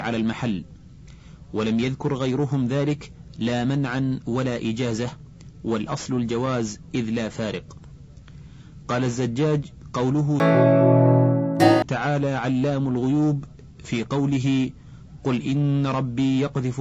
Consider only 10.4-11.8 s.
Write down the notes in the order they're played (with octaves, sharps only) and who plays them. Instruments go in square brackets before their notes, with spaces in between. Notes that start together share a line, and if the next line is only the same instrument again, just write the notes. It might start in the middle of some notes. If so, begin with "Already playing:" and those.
Already playing: [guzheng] E3 A3 C#4
[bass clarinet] B2
B2
[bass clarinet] A2 [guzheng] F#3 B3 D#4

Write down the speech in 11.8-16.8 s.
تعالى علام الغيوب في قوله قل إن ربي يقذف